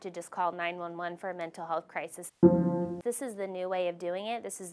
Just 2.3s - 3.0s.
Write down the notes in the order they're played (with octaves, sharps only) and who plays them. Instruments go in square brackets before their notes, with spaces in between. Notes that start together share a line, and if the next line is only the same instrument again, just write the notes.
[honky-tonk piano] F3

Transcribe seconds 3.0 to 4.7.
This is the new way of doing it. This is